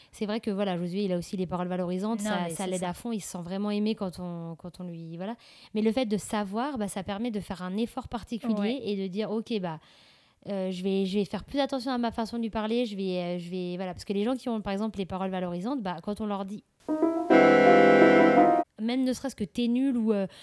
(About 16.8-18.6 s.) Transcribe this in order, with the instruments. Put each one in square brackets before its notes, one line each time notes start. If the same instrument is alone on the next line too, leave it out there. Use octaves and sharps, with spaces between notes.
[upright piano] D#4
E4
F4
[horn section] G2 E3 G#3 C4 [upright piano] E4 F#4
[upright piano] F4 G4
E4 F#4
E4 F#4
D#4 F4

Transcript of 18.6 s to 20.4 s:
même ne serait-ce que t'es nul ou euh,